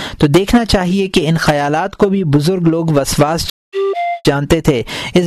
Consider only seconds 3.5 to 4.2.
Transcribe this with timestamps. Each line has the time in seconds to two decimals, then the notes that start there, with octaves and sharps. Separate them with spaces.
3.74 G4
3.95 F5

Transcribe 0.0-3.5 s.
تو دیکھنا چاہیے کہ ان خیالات کو بھی بزرگ لوگ وسواس